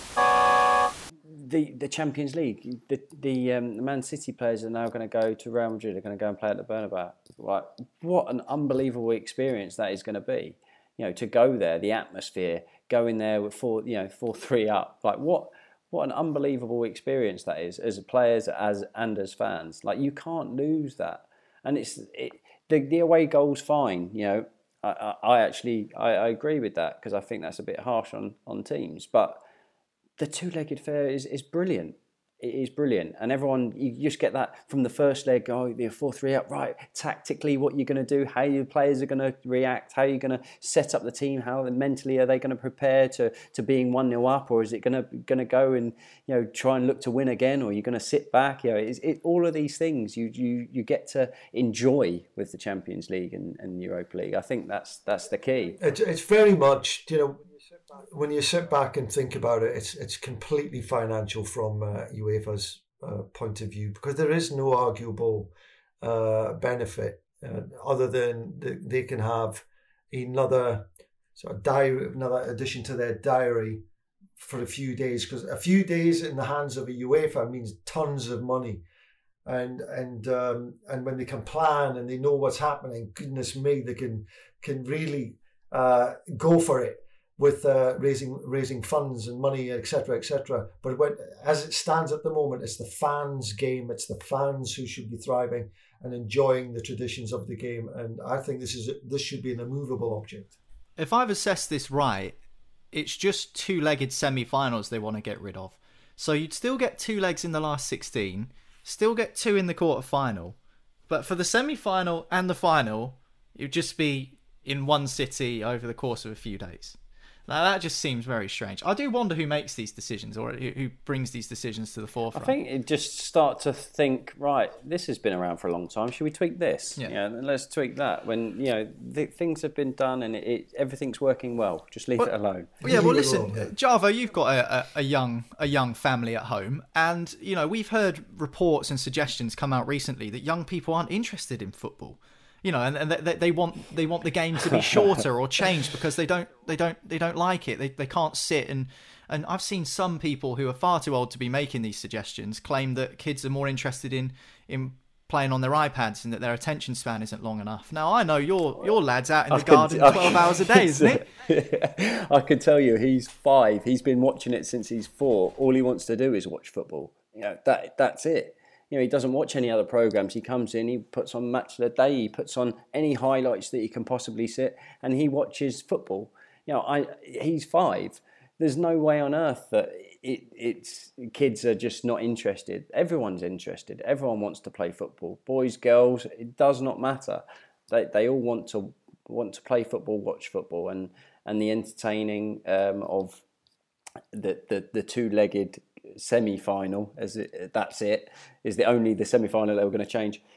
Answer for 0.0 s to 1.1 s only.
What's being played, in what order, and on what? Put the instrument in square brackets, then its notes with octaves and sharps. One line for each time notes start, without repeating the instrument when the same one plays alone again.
[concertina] B3 C#5 D5 G#5 D#6